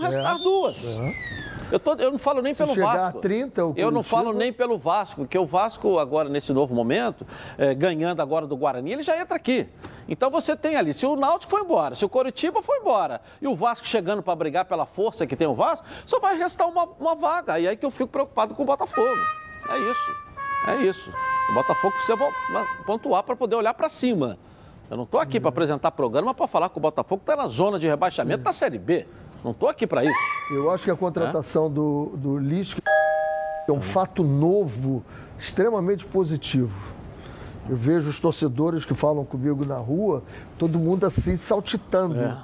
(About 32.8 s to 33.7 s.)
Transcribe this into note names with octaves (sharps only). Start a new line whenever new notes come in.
D#5 G5 G#6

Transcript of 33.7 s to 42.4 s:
é um fato novo, extremamente positivo. Eu vejo os torcedores que falam comigo na rua, todo mundo assim saltitando.